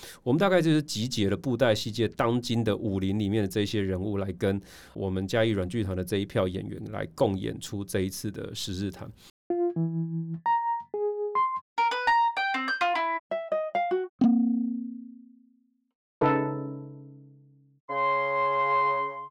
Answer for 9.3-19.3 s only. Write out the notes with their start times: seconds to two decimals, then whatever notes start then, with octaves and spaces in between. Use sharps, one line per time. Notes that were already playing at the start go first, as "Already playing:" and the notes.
9.50 F4
9.76 E3
10.46 A#5
10.94 G#4
11.35 C6
11.78 A#4
11.91 B4
12.07 A#5
12.37 G5
12.54 C4
12.68 G6
12.81 F4
12.95 E4
13.31 E5
13.52 D#5
13.75 F5
13.91 F#4
14.21 A#3 C4
16.21 C#3 D#4 A4 B4
17.90 C#3 C6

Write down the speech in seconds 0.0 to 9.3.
我们大概就是集结了布袋戏界当今的武林里面的这些人物，来跟我们嘉义软剧团的这一票演员来共演出这一次的十日谈。